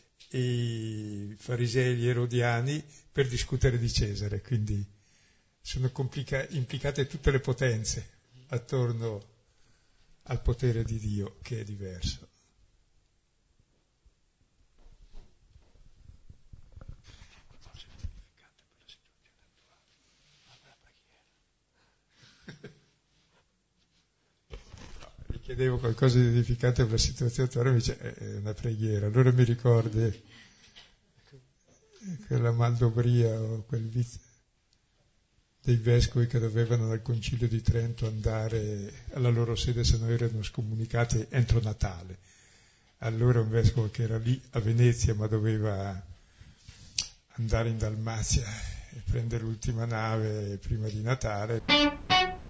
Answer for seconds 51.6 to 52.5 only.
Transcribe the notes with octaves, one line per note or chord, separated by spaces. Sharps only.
D4
F#4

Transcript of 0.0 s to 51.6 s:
i farisei gli erodiani per discutere di Cesare, quindi sono complica- implicate tutte le potenze attorno al potere di Dio, che è diverso. Chiedevo qualcosa di edificante per la situazione mi dice è una preghiera. Allora mi ricordi quella maldobria o quel vizio dei vescovi che dovevano al concilio di Trento andare alla loro sede se non erano scomunicati entro Natale. Allora un vescovo che era lì a Venezia ma doveva andare in Dalmazia e prendere l'ultima nave prima di Natale,